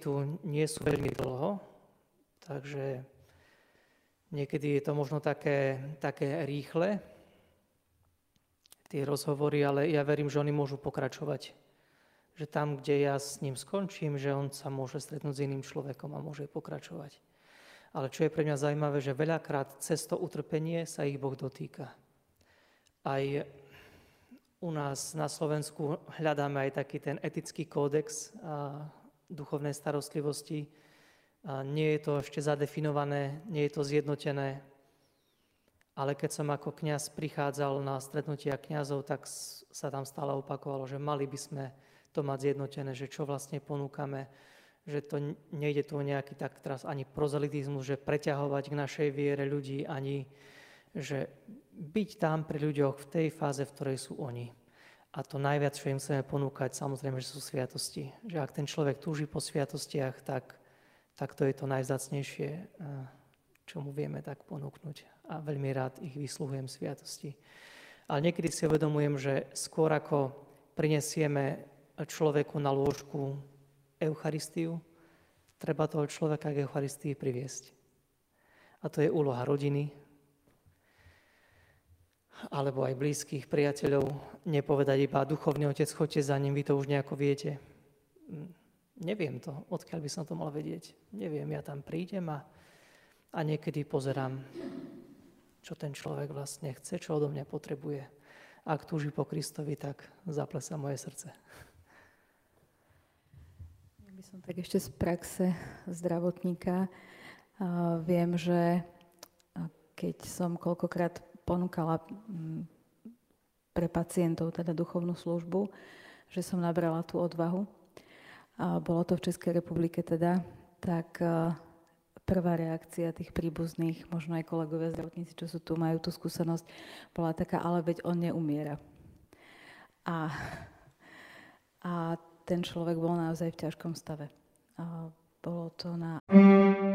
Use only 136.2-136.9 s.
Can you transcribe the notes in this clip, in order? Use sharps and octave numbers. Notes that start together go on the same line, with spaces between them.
G3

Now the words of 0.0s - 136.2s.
tu nie sú veľmi dlho, takže niekedy je to možno také, také rýchle, tie rozhovory, ale ja verím, že oni môžu pokračovať. Že tam, kde ja s ním skončím, že on sa môže stretnúť s iným človekom a môže pokračovať. Ale čo je pre mňa zaujímavé, že veľakrát cez to utrpenie sa ich Boh dotýka. Aj u nás na Slovensku hľadáme aj taký ten etický kódex duchovnej starostlivosti. Nie je to ešte zadefinované, nie je to zjednotené, ale keď som ako kňaz prichádzal na stretnutia kňazov, tak sa tam stále opakovalo, že mali by sme to mať zjednotené, že čo vlastne ponúkame, že to nejde tu nejaký tak teraz ani prozelitizmus, že preťahovať k našej viere ľudí, ani že byť tam pri ľuďoch v tej fáze, v ktorej sú oni. A to najviac, čo im chceme ponúkať, samozrejme, že sú sviatosti. Že ak ten človek túži po sviatostiach, tak, tak to je to najvzácnejšie, eh, čo mu vieme tak ponúknuť. A veľmi rád ich vysluhujem sviatosti. Ale niekedy si uvedomujem, že skôr ako prinesieme človeku na lôžku Eucharistiu, treba toho človeka k Eucharistii priviesť. A to je úloha rodiny, alebo aj blízkych priateľov, nepovedať iba duchovný otec, choďte za ním, vy to už nejako viete. Mm, neviem to, odkiaľ by som to mal vedieť. Neviem, ja tam prídem a, a niekedy pozerám čo ten človek vlastne chce, čo odo mňa potrebuje. Ak túži po Kristovi, tak zaplesa moje srdce. Ja by som tak ešte z praxe zdravotníka viem, že keď som koľkokrát ponúkala pre pacientov teda duchovnú službu, že som nabrala tú odvahu. Bolo to v Českej republike teda, tak prvá reakcia tých príbuzných, možno aj kolegovia zdravotníci, čo sú tu, majú tú skúsenosť, bola taká, ale veď on neumiera. A, a ten človek bol naozaj v ťažkom stave. A bolo to na